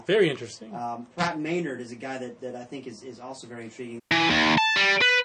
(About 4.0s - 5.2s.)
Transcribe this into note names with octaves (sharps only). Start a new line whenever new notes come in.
E3
D#2
A5
G3
B4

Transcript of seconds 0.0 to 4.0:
very interesting. Um, Pratt Maynard is a guy that, that I think is, is also very intriguing.